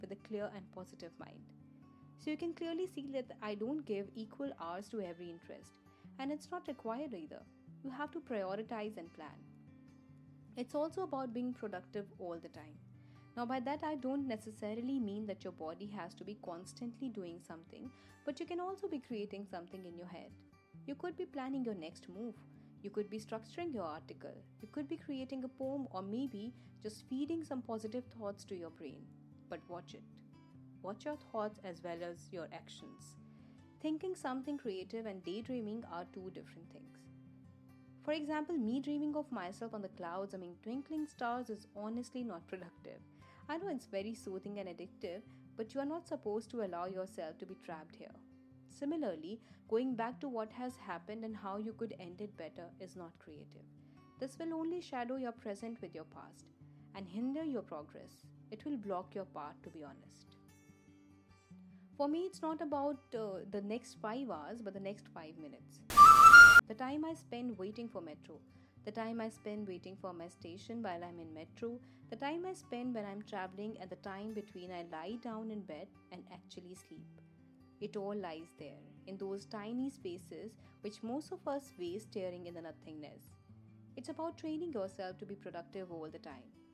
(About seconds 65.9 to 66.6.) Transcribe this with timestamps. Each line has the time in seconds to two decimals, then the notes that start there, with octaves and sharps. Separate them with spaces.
65.97 D6
66.05 E6
66.15 D6
66.23 E6
66.32 F6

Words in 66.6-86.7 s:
The time I spend waiting for metro, the time I spend waiting for my station while I'm in metro, the time I spend when I'm traveling, and the time between I lie down in bed and actually sleep. It all lies there, in those tiny spaces which most of us waste staring in the nothingness. It's about training yourself to be productive all the time.